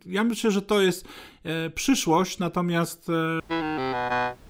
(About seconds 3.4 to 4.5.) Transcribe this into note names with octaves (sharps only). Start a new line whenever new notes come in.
E3
D#3
C3
B2
B2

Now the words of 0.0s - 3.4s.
Ja myślę, że to jest przyszłość, natomiast,